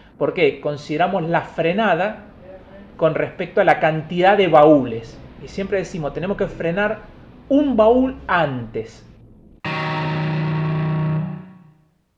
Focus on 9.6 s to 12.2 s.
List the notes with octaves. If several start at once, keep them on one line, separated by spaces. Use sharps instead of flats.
D#3 F#3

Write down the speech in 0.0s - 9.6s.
Porque consideramos la frenada con respecto a la cantidad de baúles. Y siempre decimos, tenemos que frenar un baúl antes.